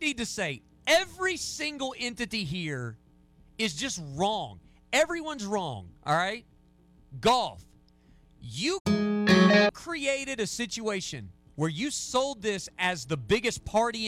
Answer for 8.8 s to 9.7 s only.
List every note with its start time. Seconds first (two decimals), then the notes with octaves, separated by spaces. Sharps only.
8.86 G#3
9.29 F#3 G#3 G4
9.50 G#4 D#5